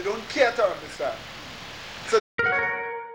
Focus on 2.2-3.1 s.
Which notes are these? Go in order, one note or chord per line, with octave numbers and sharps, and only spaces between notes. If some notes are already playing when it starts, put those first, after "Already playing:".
A#4
F#5
C#5
A#4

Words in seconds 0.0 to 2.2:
don't care to understand. So